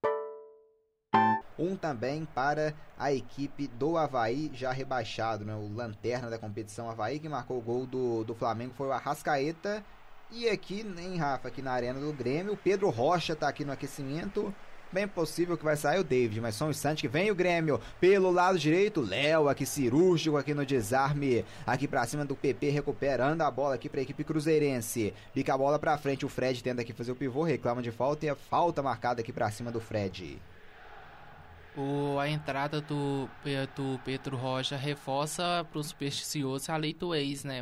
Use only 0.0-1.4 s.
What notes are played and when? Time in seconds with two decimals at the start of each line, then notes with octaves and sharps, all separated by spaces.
0.04 A4 D5 B5
1.14 A2 G4 G5 A5 C6